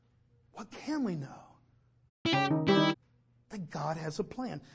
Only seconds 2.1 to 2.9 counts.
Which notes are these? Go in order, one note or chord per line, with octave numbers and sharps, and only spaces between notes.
E4
C#3 C#4 G4
D#3 D#4
G3 E4 G4
D#3 D#4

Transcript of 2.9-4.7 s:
That God has a plan.